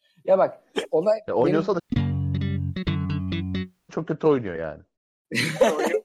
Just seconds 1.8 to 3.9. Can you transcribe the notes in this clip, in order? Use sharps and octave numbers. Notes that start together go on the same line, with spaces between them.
B3
F#2 C#3 A#3
F#3
G3
F#3
F#2 D3 E3
D3
E3
F#3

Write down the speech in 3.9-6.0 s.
çok kötü oynuyor yani.